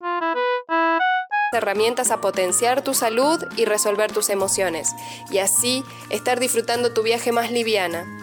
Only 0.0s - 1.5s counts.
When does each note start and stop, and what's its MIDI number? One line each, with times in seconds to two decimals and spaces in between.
0.03 0.20 65
0.21 0.32 64
0.35 0.56 71
0.70 0.95 64
1.00 1.20 78
1.32 1.47 80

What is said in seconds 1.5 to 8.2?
herramientas a potenciar tu salud y resolver tus emociones, y así estar disfrutando tu viaje más liviana,